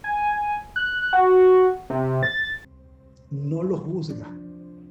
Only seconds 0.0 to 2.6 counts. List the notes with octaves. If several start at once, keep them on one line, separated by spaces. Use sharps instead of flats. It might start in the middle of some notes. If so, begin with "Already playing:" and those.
G#5
F#6
F#4
C3
A6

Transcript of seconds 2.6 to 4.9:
no lo juzga.